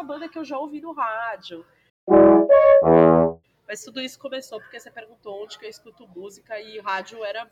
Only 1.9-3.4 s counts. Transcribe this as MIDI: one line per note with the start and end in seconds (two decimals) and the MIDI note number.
2.09 2.38 54
2.09 2.38 56
2.09 2.38 64
2.09 2.38 66
2.09 2.38 68
2.09 2.38 74
2.50 2.74 73
2.50 2.74 75
2.84 3.23 40